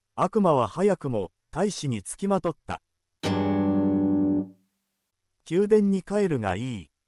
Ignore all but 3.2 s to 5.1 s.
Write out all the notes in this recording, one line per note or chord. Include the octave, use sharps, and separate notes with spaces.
E2 G2 D3 F#3 G#3 D4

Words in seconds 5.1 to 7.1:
宮殿に帰るがいい。